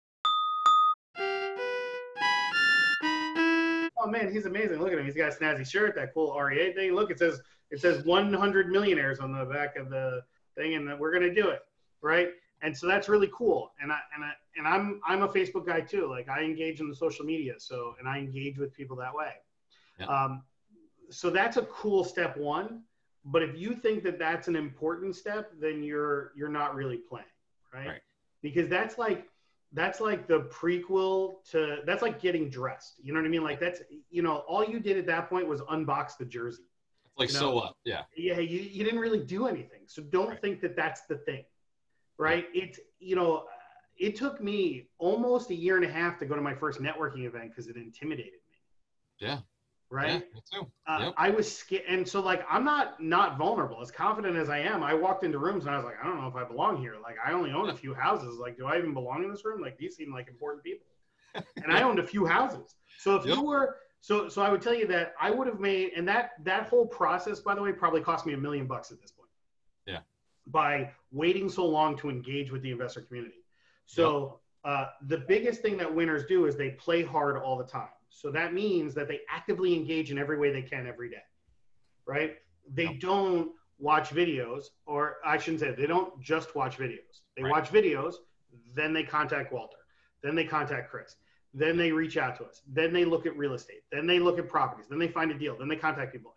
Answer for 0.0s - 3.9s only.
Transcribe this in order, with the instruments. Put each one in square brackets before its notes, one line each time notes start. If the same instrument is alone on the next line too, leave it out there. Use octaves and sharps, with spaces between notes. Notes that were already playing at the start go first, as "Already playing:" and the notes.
[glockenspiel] D#6
D#6
[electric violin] G4 F5
B4
G#5 B5
F6 A6
D#4 B5
E4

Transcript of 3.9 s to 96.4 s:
oh man he's amazing. Look at him. He's got a snazzy shirt that cool rea thing. Look it says it says 100 millionaires on the back of the thing and that we're going to do it right and so that's really cool and i and i and i'm i'm a facebook guy too like i engage in the social media so and i engage with people that way yeah. Um, so that's a cool step one. But if you think that that's an important step, then you're you're not really playing, right? right. Because that's like that's like the prequel to that's like getting dressed. You know what I mean? Like that's you know all you did at that point was unbox the jersey. Like you know? so what? Yeah. Yeah, you, you didn't really do anything. So don't right. think that that's the thing, right? It's you know it took me almost a year and a half to go to my first networking event because it intimidated me. Yeah right? Yeah, me too. Uh, yep. I was scared, and so like I'm not not vulnerable. As confident as I am, I walked into rooms and I was like, I don't know if I belong here. Like I only own a few houses. Like, do I even belong in this room? Like these seem like important people, and I owned a few houses. So if yep. you were so so, I would tell you that I would have made, and that that whole process, by the way, probably cost me a million bucks at this point. By waiting so long to engage with the investor community. So. Yep. Uh, the biggest thing that winners do is they play hard all the time. So that means that they actively engage in every way they can every day, right? They don't watch videos, or I shouldn't say they don't just watch videos. They right. watch videos, then they contact Walter, then they contact Chris, then they reach out to us, then they look at real estate, then they look at properties, then they find a deal, then they contact people.